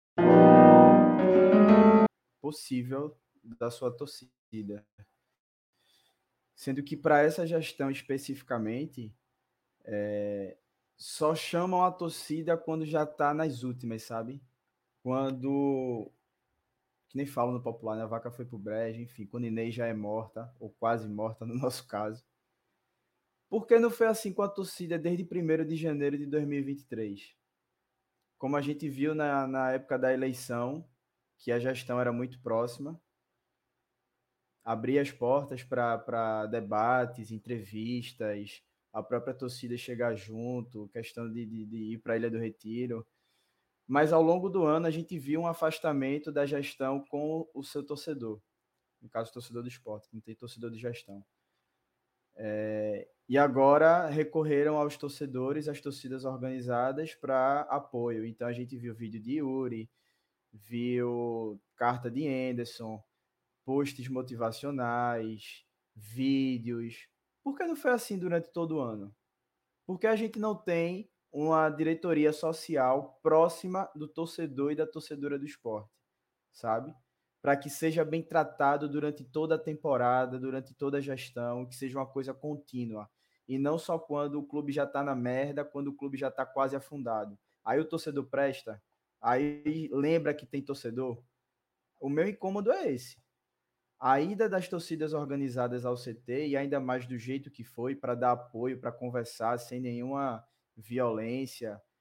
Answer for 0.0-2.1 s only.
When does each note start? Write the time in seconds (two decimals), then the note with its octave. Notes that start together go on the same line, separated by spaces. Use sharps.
0.18 A#2 F3 G3 B3 D#4
1.19 F#3
1.35 G3
1.52 G#3
1.69 A3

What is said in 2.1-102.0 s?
possível da sua torcida. Sendo que para essa gestão especificamente, é, só chamam a torcida quando já tá nas últimas, sabe? Quando que nem falam no popular, né? A vaca foi pro brejo, enfim, quando Inês já é morta, ou quase morta no nosso caso. Por que não foi assim com a torcida desde 1 de janeiro de 2023? Como a gente viu na, na época da eleição, que a gestão era muito próxima, abria as portas para debates, entrevistas, a própria torcida chegar junto, questão de, de, de ir para a Ilha do Retiro. Mas ao longo do ano a gente viu um afastamento da gestão com o seu torcedor, no caso, torcedor do esporte, não tem torcedor de gestão. É, e agora recorreram aos torcedores, às torcidas organizadas para apoio. Então a gente viu vídeo de Yuri, viu carta de Anderson, posts motivacionais, vídeos. Por que não foi assim durante todo o ano? Porque a gente não tem uma diretoria social próxima do torcedor e da torcedora do esporte, sabe? Para que seja bem tratado durante toda a temporada, durante toda a gestão, que seja uma coisa contínua. E não só quando o clube já está na merda, quando o clube já está quase afundado. Aí o torcedor presta, aí lembra que tem torcedor. O meu incômodo é esse. A ida das torcidas organizadas ao CT, e ainda mais do jeito que foi, para dar apoio, para conversar, sem nenhuma violência,